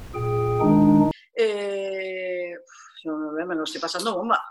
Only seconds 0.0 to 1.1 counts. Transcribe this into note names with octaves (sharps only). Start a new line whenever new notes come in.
A#2 G#4 G5
D#3 G#3 D4 D#4